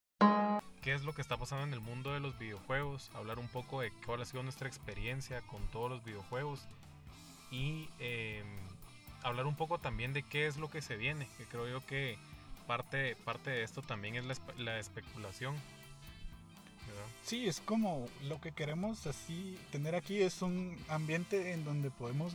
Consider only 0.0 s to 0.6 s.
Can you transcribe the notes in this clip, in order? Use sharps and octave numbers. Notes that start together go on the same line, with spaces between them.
G#3